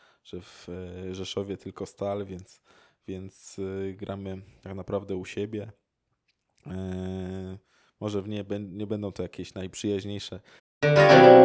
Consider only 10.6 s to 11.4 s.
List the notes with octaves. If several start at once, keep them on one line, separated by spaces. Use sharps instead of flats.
D3
G3 F4 C#5 D#5
B2 F3 F#3 C4 D4 E4
D4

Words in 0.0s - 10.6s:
że w e, Rzeszowie tylko stal, więc, więc e, gramy tak naprawdę u siebie. E, Może nie, nie będą to jakieś najprzyjaźniejsze